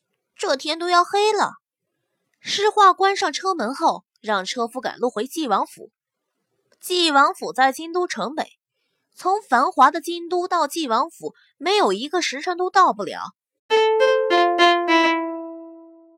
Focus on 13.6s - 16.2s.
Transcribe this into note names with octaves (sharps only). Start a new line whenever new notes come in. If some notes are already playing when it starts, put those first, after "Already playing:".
A4
C5
F4
F4
E4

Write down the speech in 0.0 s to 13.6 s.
这天都要黑了。诗画关上车门后，让车夫赶路回纪王府。纪王府在京都城北，从繁华的京都到纪王府，没有一个时辰都到不了。